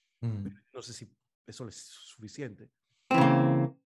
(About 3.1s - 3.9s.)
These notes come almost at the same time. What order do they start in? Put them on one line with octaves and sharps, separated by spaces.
C4 E3 C#3 A#3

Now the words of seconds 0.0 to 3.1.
Mm. No sé si eso es suficiente.